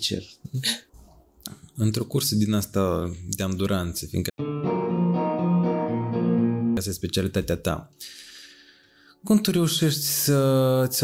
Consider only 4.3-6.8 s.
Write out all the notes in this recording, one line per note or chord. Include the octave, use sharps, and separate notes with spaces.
D3
F#3 A#3 F4 A#4
F3
B3 D#4 A#4
F3
B3 D#4 A#4
A#2
F3 A#3
A#2